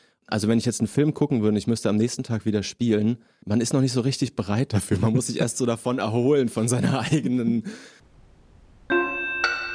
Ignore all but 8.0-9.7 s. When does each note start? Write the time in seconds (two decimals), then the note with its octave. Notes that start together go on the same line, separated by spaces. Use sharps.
8.90 C#4 F4 G6 E7
9.44 F#6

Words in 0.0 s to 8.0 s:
also wenn ich jetzt einen Film gucken würde, ich müsste am nächsten Tag wieder spielen, man ist noch nicht so richtig bereit dafür. Man muss sich erst so davon erholen, von seiner eigenen,